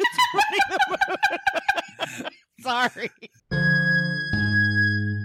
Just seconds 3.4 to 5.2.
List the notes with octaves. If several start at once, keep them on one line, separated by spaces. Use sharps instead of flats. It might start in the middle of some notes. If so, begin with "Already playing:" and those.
D3 F3 G#6
G#2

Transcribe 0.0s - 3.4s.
It's ruining the mood. Sorry.